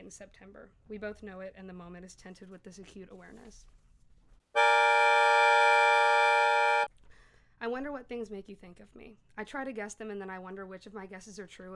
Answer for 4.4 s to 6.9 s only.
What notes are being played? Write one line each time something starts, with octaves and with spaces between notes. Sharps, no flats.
A#4 D5 G#5 D6 G6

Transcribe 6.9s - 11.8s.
I wonder what things make you think of me. I try to guess them, and then I wonder which of my guesses are true